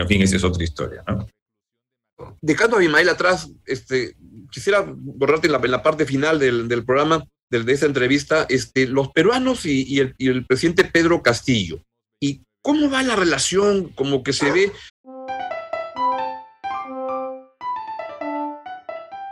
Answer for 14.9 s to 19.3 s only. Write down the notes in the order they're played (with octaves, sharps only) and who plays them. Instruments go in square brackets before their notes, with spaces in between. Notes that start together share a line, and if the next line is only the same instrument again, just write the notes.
[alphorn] C4
[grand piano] G5
F#5
E5
E5
[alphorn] C4 [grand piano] B5
[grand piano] G5
A5
G5
C6
D6
[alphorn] C4
[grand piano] D6
B5
A5
A5
E5
D5
[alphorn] D4 [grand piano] E5
[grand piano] F#5
E5
G5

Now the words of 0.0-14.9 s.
en fin, esa es otra historia. ¿no? Dejando a Abimael atrás, este, quisiera borrarte en la, parte final del, del programa de, esa entrevista, este, los peruanos y, el, presidente Pedro Castillo. ¿Y cómo va la relación? Como que se ve